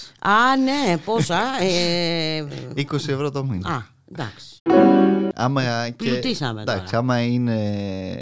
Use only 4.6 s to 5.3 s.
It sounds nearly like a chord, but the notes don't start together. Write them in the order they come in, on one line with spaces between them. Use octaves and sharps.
E3 F#4 C#4 G3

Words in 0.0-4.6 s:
Α, ναι, πόσα. ε, 20 ευρώ το μήνα. Α, εντάξει.